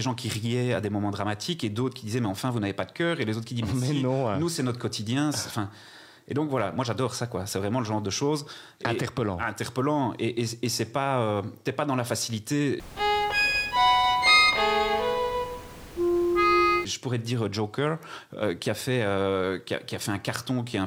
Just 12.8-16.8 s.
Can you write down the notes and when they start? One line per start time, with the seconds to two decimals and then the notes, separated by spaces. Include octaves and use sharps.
12.98 G#4
13.32 G#6 D#7
13.73 F#5 B5
14.23 D#6 C7
14.56 A3 G#4
15.02 B4
15.96 F4
16.37 G#4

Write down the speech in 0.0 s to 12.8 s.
a des gens qui riaient à des moments dramatiques et d'autres qui disaient mais enfin vous n'avez pas de cœur et les autres qui disent Mais si, non, nous c'est notre quotidien. Enfin, et donc voilà, moi j'adore ça quoi. C'est vraiment le genre de choses Interpellant. interpellant et, et, et c'est pas euh, t'es pas dans la facilité.